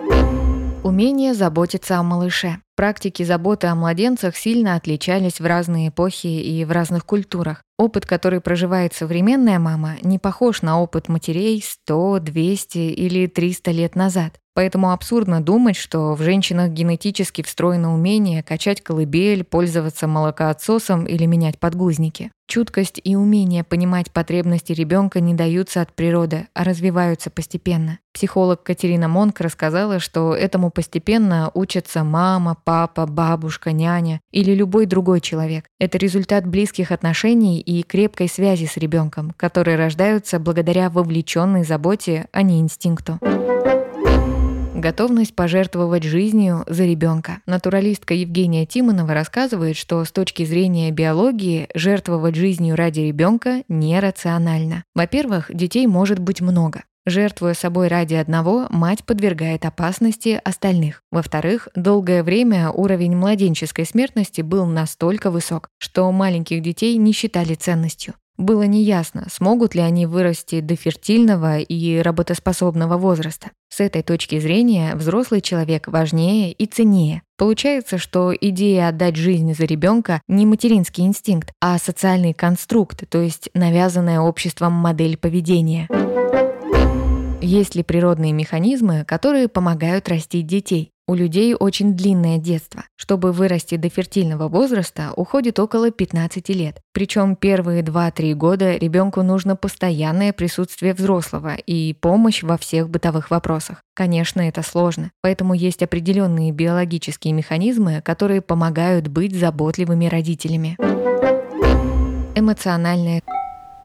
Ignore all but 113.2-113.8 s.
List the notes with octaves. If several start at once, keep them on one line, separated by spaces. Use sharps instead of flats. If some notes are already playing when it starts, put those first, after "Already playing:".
F#5 G5 E6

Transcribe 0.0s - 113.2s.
Умение заботиться о малыше. Практики заботы о младенцах сильно отличались в разные эпохи и в разных культурах. Опыт, который проживает современная мама, не похож на опыт матерей 100, 200 или 300 лет назад. Поэтому абсурдно думать, что в женщинах генетически встроено умение качать колыбель, пользоваться молокоотсосом или менять подгузники. Чуткость и умение понимать потребности ребенка не даются от природы, а развиваются постепенно. Психолог Катерина Монк рассказала, что этому постепенно учатся мама, папа, бабушка, няня или любой другой человек. Это результат близких отношений и крепкой связи с ребенком, которые рождаются благодаря вовлеченной заботе, а не инстинкту. Готовность пожертвовать жизнью за ребенка. Натуралистка Евгения Тимонова рассказывает, что с точки зрения биологии жертвовать жизнью ради ребенка нерационально. Во-первых, детей может быть много. Жертвуя собой ради одного, мать подвергает опасности остальных. Во-вторых, долгое время уровень младенческой смертности был настолько высок, что маленьких детей не считали ценностью. Было неясно, смогут ли они вырасти до фертильного и работоспособного возраста. С этой точки зрения взрослый человек важнее и ценнее. Получается, что идея отдать жизнь за ребенка не материнский инстинкт, а социальный конструкт, то есть навязанная обществом модель поведения. Есть ли природные механизмы, которые помогают растить детей? У людей очень длинное детство. Чтобы вырасти до фертильного возраста, уходит около 15 лет. Причем первые 2-3 года ребенку нужно постоянное присутствие взрослого и помощь во всех бытовых вопросах. Конечно, это сложно, поэтому есть определенные биологические механизмы, которые помогают быть заботливыми родителями. Эмоциональная